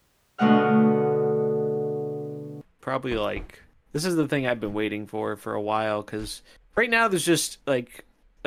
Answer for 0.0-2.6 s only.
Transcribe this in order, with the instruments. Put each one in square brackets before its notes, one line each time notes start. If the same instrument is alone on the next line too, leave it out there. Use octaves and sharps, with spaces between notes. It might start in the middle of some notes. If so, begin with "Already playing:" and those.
[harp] B2 D3 A3 D#5 F#5 F6